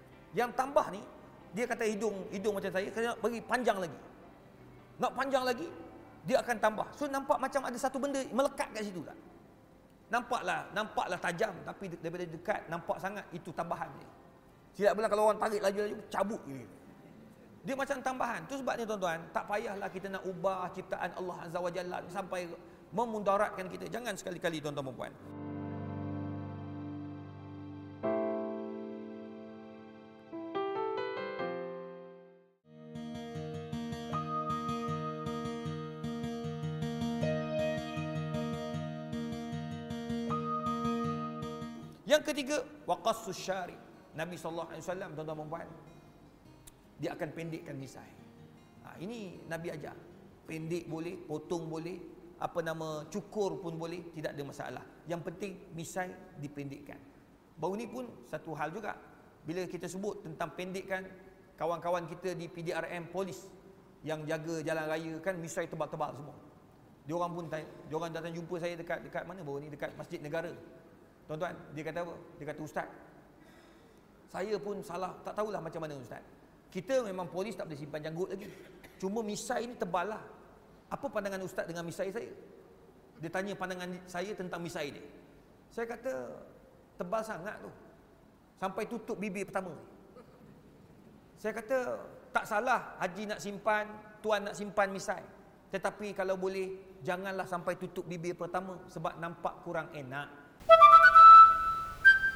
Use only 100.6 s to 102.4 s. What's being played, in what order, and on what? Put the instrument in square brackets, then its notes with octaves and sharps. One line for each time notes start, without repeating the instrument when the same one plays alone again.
[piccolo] E5
D6
E6
F#6
E6
G6